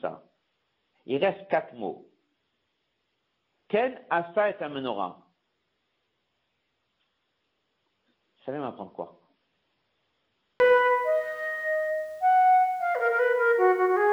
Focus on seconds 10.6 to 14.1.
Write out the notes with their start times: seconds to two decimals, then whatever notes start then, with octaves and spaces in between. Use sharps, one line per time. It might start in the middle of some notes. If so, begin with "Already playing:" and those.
Already playing: B4
11.05 D#5
12.22 F#5
12.80 F5
12.95 B4
12.99 A#4
13.11 A#4
13.19 B4
13.38 A#4
13.58 F#4
13.77 F#4
13.89 F#4
13.97 G#4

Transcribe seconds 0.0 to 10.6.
ça, il reste quatre mots. Ken Asa un menorah. Vous savez m'apprendre quoi?